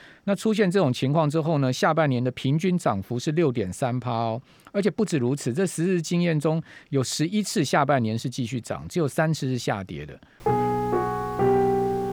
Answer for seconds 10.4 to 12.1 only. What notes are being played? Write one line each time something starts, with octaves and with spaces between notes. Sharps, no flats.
B1 B2 G#4
F#4
B1 B2 G4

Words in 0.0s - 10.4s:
那出现这种情况之后呢，下半年的平均涨幅是六点三趴哦，而且不止如此，这十日经验中有十一次下半年是继续涨，只有三次是下跌的。